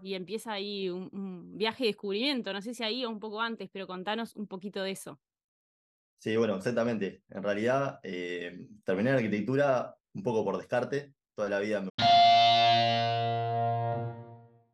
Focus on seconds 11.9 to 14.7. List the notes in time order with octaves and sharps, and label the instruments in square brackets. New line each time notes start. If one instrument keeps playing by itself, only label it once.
[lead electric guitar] A#2 F5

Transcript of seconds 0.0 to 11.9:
y empieza ahí un, viaje de descubrimiento, no sé si ahí o un poco antes, pero contanos un poquito de eso. Sí, bueno, exactamente. En realidad, eh, terminé en arquitectura un poco por descarte. Toda la vida me